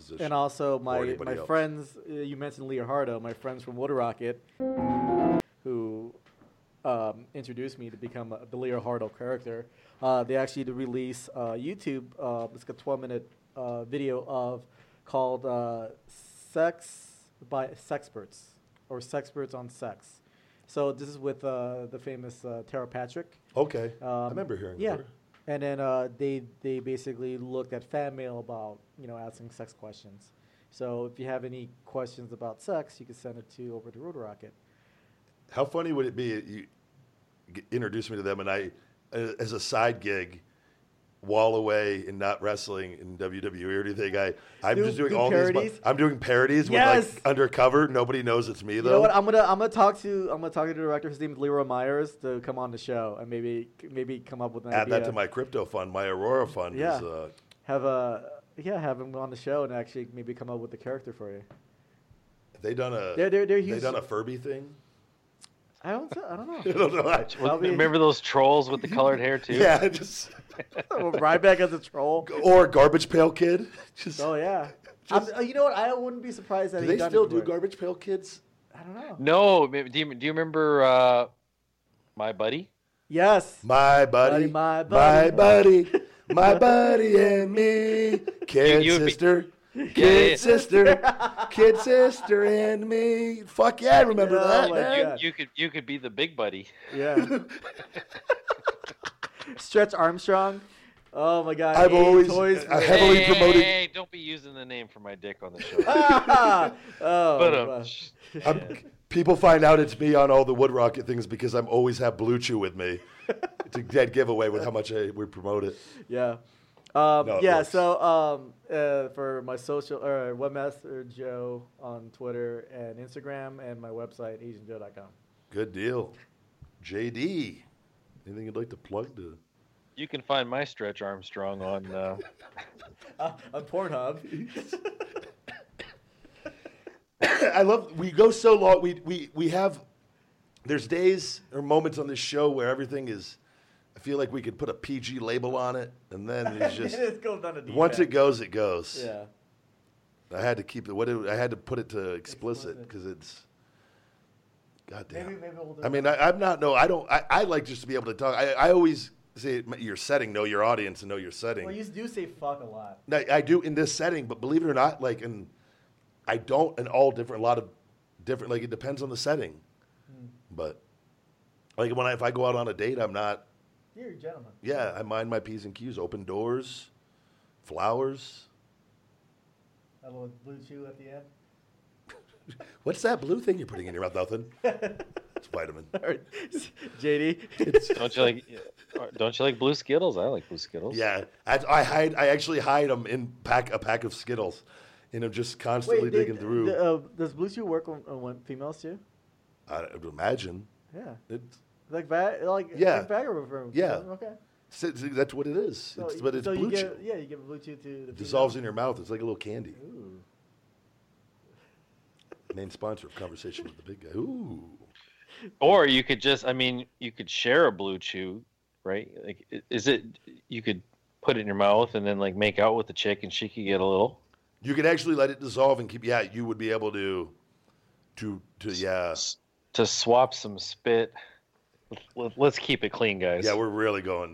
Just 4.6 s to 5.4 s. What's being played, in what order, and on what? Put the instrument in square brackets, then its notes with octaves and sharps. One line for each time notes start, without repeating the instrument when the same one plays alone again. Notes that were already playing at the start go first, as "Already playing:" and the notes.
Already playing: [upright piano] C4
E2 B2
F4
D3 F3 E4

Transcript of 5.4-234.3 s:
who um, introduced me to become a, the Leo Hardo character. Uh, they actually did release uh, YouTube. Uh, it's a 12 minute uh, video of called uh, "Sex by Sexperts" or "Sexperts on Sex." So this is with uh, the famous uh, Tara Patrick. Okay, I Um, remember hearing. Yeah, her. And then uh, they they basically looked at fan mail about you know asking sex questions. So if you have any questions about sex, you can send it to over to Wood Rocket. How funny would it be? You introduce me to them, and I, as a side gig, wall away and not wrestling in WWE or anything. I, I'm Do- just doing do all parodies? these. I'm doing parodies Yes! with like undercover. Nobody knows it's me though. You though. know what? I'm gonna I'm gonna talk to I'm gonna talk to the director. His name is Leroy Myers to come on the show and maybe maybe come up with an Add idea. that to my crypto fund. My Aurora fund Yeah. is. Uh, have a yeah have him on the show and actually maybe come up with the character for you. have they done a. They're- they're- they're they huge- done a Furby thing. I don't I don't know. I don't know. I- Remember those trolls with the colored hair too? yeah, just Ryback as a troll. or garbage pail kid. Just, Oh yeah. I'm, uh, you know what? I wouldn't be surprised that do he they still do before. garbage pail kids? I don't know. No, do you, do you remember uh, my buddy? Yes. My buddy, Buddy, my my buddy. buddy, my buddy and me, kid you would be- sister, Yeah, kid yeah. sister, kid sister and me. Fuck yeah, I remember Oh that. my man. God. You could you could be the big buddy. Yeah. Stretch Armstrong. Oh my God. I've Eight always- toys I heavily hey, promoted- Hey, don't be using the name for my dick on the show. oh, but um, wow. I'm- people find out it's me on all the Wood Rocket things because I'm always have BlueChew with me. it's a dead giveaway with how much I would promote it. yeah. Um, No, it yeah. works. So um, uh, for my social or webmaster Joe on Twitter and Instagram and my website asianjoe.com. Good deal. JD, anything you'd like to plug to? you can find my Stretch Armstrong on. Uh, Uh, on Pornhub. I love we go so long. We we we have there's days or moments on this show where everything is. I feel like we could put a PG label on it, and then it's just it goes down to once it goes, it goes. Yeah. I had to keep it. What it, I had to put it to explicit Explicit. because it's. God damn. Maybe maybe we'll do I mean, I, I'm not. No, I don't. I, I like just to be able to talk. I, I always say your setting, know your audience, and know your setting. Well, you do say fuck a lot. I, I do in this setting, but believe it or not, like, and I don't in all different, a lot of different. Like, it depends on the setting. Hmm. But like when I, if I go out on a date, I'm not. You're a gentleman. Yeah, I mind my p's and q's. Open doors, flowers. A little BlueChew at the end. What's that blue thing you're putting in your mouth? Nothing. It's vitamin. JD. Don't you like? Don't you like blue Skittles? I like blue Skittles. Yeah, I, I hide. I actually hide them in pack a pack of Skittles, and I'm just constantly Wait, digging did- through. the, uh, does BlueChew work on, on females too? I would imagine. Yeah. It's, Like that? Like Yeah. like Viagra for Yeah. Okay. see, see, that's what it is. So, it's, but it's so blue you chew. Yeah, you give BlueChew to the It dissolves in your mouth. It's like a little candy. Ooh. Main sponsor of Conversation with the Big Guy. Ooh. Or you could just, I mean, you could share a BlueChew, right? Like, is it? You could put it in your mouth and then like make out with the chick, and she could get a little. You could actually let it dissolve and keep. Yeah, you would be able to, to, to. Yeah, to swap some spit. Let- Let's keep it clean, guys. yeah. We're really going